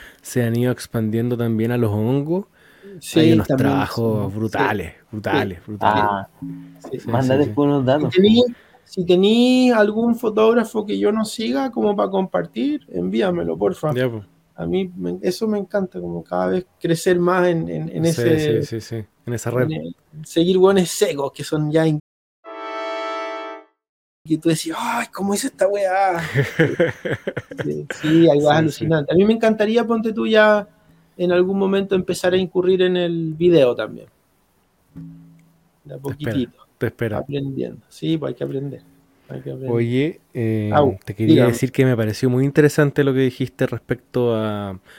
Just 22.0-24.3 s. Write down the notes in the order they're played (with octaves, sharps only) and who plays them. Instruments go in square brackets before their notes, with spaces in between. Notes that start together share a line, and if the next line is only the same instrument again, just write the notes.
[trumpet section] D#4 E4 G4 A4 C#5 E5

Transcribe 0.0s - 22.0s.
se han ido expandiendo también a los hongos. Sí, hay unos también, trabajos sí. brutales, brutales, brutales. Ah, Sí, sí. manda sí, sí. después unos datos. Si tenéis algún fotógrafo que yo no siga como para compartir, envíamelo, porfa. Ya, pues. A mí me- eso me encanta, como cada vez crecer más en, en- en Sí, ese... sí, sí, sí, en esa red. en seguir buenos secos que son ya